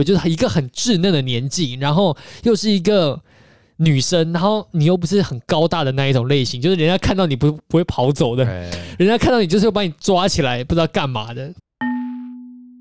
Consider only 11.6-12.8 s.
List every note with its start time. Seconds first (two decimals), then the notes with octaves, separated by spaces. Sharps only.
11.81 B3